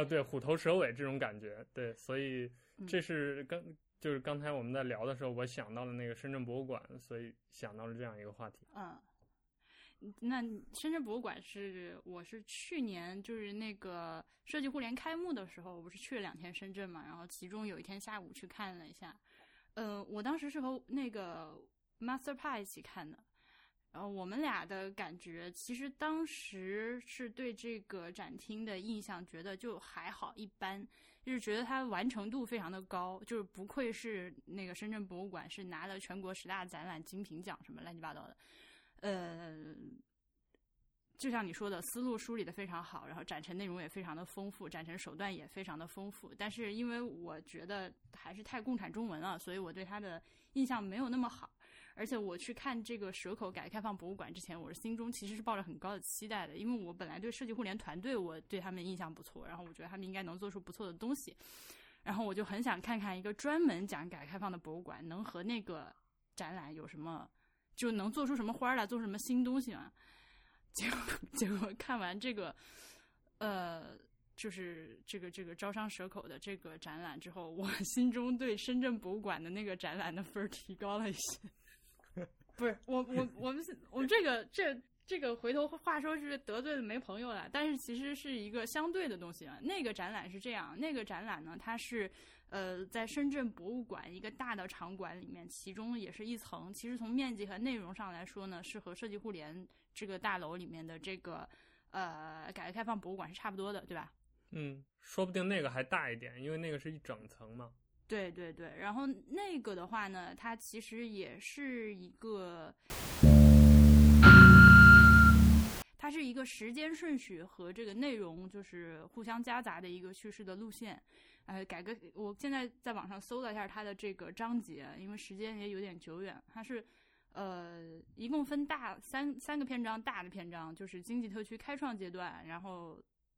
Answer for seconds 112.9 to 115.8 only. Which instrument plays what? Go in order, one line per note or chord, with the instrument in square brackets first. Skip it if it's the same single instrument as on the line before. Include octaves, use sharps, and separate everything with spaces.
[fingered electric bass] D2
[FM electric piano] G#2 C3 F#3 [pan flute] F6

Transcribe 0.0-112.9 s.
对，虎头蛇尾这种感觉。对，所以嗯这是刚就是刚才我们在聊的时候，我想到了那个深圳博物馆，所以想到了这样一个话题。嗯，那深圳博物馆是我是去年就是那个设计互联开幕的时候，我不是去了两天深圳嘛，然后其中有一天下午去看了一下，呃，我当时是和那个 Master 派一起看的。然后我们俩的感觉，其实当时是对这个展厅的印象觉得就还好一般，就是觉得它完成度非常的高，就是不愧是那个深圳博物馆是拿了全国十大展览精品奖什么乱七八糟的，呃，就像你说的，思路梳理的非常好，然后展陈内容也非常的丰富，展陈手段也非常的丰富。但是因为我觉得还是太共产中文了，所以我对它的印象没有那么好。而且我去看这个蛇口改革开放博物馆之前，我是心中其实是抱着很高的期待的，因为我本来对设计互联团队我对他们印象不错，然后我觉得他们应该能做出不错的东西，然后我就很想看看一个专门讲改革开放的博物馆能和那个展览有什么，就能做出什么花儿来，做出什么新东西嘛。结果结果看完这个，呃。就是这个这个招商蛇口的这个展览之后，我心中对深圳博物馆的那个展览的分儿提高了一些。不是我我我们我们这个这这个回头话说是得罪了没朋友了，但是其实是一个相对的东西啊。那个展览是这样，那个展览呢，它是呃在深圳博物馆一个大的场馆里面，其中也是一层。其实从面积和内容上来说呢，是和设计互联这个大楼里面的这个呃改革开放博物馆是差不多的，对吧？嗯，说不定那个还大一点，因为那个是一整层嘛。对对对，然后那个的话呢，它其实也是一个，